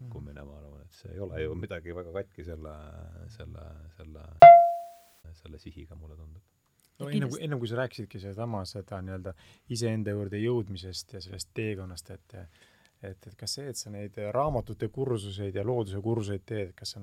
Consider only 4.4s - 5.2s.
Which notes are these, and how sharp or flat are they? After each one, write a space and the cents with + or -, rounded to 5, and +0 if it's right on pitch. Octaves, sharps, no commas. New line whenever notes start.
F5 -25